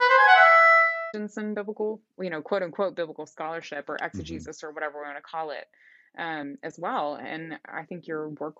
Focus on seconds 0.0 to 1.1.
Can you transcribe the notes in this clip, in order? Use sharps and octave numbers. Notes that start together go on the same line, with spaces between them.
B4
C5
G#5
F#5
E5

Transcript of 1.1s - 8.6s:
in some biblical you know quote unquote biblical scholarship or mm-hmm. exegesis mm-hmm. or whatever we want to call it um, as well. And I think your work